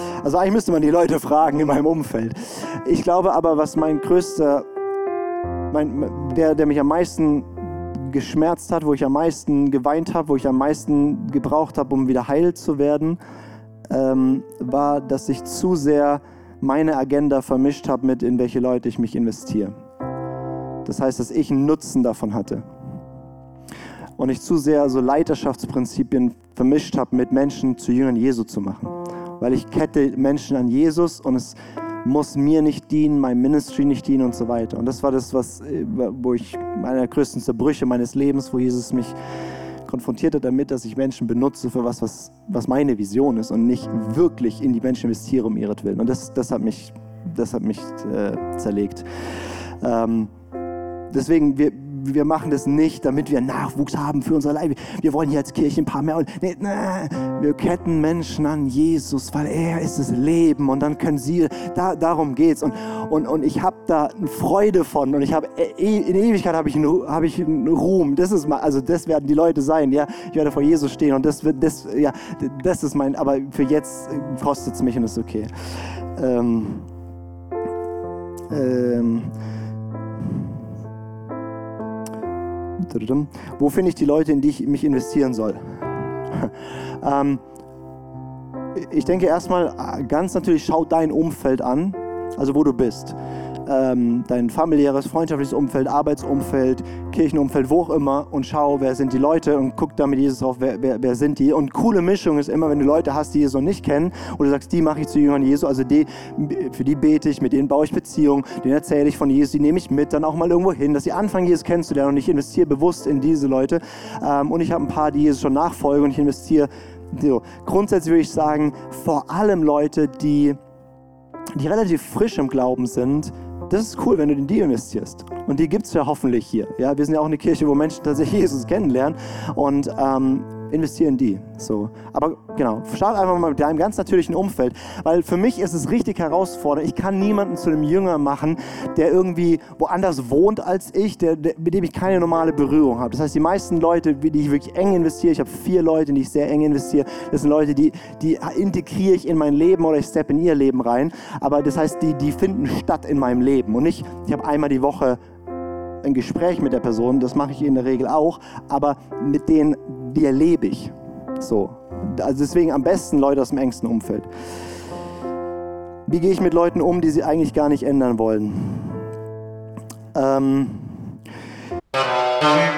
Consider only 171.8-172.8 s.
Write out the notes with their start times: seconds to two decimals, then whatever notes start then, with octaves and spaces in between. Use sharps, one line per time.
171.94 C3
172.04 B2
172.41 D3
172.54 E3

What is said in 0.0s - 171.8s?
Also eigentlich müsste man die Leute fragen in meinem Umfeld. Ich glaube aber, was mein größter, mein, der, der mich am meisten geschmerzt hat, wo ich am meisten geweint habe, wo ich am meisten gebraucht habe, um wieder heil zu werden, ähm, war, dass ich zu sehr meine Agenda vermischt habe mit, in welche Leute ich mich investiere. Das heißt, dass ich einen Nutzen davon hatte und ich zu sehr so Leiterschaftsprinzipien vermischt habe, mit Menschen zu Jüngern Jesu zu machen. Weil ich kette Menschen an Jesus und es muss mir nicht dienen, meinem Ministry nicht dienen und so weiter. Und das war das, was, äh, wo ich meine der größten Zerbrüche meines Lebens, wo Jesus mich konfrontierte damit, dass ich Menschen benutze für was, was, was meine Vision ist und nicht wirklich in die Menschen investiere um ihretwillen. Und das, das hat mich, das hat mich äh, zerlegt. Ähm, deswegen, wir, wir machen das nicht, damit wir Nachwuchs haben für unser Leib. Wir wollen hier als Kirche ein paar mehr. Und, nee, nee, wir ketten Menschen an Jesus, weil er ist das Leben und dann können sie, da, darum geht's. Und, und, und ich habe da eine Freude von und ich habe äh, in Ewigkeit habe ich, einen, hab ich einen Ruhm. Das ist mal, also das werden die Leute sein, ja. Ich werde vor Jesus stehen und das wird, das, ja, das ist mein, aber für jetzt kostet es mich und ist okay. Ähm, ähm, Wo finde ich die Leute, in die ich mich investieren soll? ähm, ich denke erstmal ganz natürlich, schau dein Umfeld an, also wo du bist. Ähm, dein familiäres, freundschaftliches Umfeld, Arbeitsumfeld, Kirchenumfeld, wo auch immer und schau, wer sind die Leute und guck da mit Jesus drauf, wer, wer, wer sind die. Und coole Mischung ist immer, wenn du Leute hast, die Jesus noch nicht kennen und du sagst, die mache ich zu Jüngern Jesu, also die, für die bete ich, mit denen baue ich Beziehungen, denen erzähle ich von Jesus, die nehme ich mit, dann auch mal irgendwo hin, dass sie anfangen, Jesus kennenzulernen und ich investiere bewusst in diese Leute. Ähm, und ich habe ein paar, die Jesus schon nachfolgen und ich investiere so, grundsätzlich würde ich sagen, vor allem Leute, die, die relativ frisch im Glauben sind, das ist cool, wenn du in die investierst. Und die gibt es ja hoffentlich hier. Ja, wir sind ja auch eine Kirche, wo Menschen tatsächlich Jesus kennenlernen. Und ähm, investiere in die. So. Aber genau, start einfach mal mit deinem ganz natürlichen Umfeld, weil für mich ist es richtig herausfordernd. Ich kann niemanden zu einem Jünger machen, der irgendwie woanders wohnt als ich, der, der, mit dem ich keine normale Berührung habe. Das heißt, die meisten Leute, die ich wirklich eng investiere, ich habe vier Leute, die ich sehr eng investiere, das sind Leute, die, die integriere ich in mein Leben oder ich step in ihr Leben rein. Aber das heißt, die, die finden statt in meinem Leben und nicht, ich habe einmal die Woche ein Gespräch mit der Person, das mache ich in der Regel auch, aber mit denen, die erlebe ich. So. Also deswegen am besten Leute aus dem engsten Umfeld. Wie gehe ich mit Leuten um, die sie eigentlich gar nicht ändern wollen? Ähm,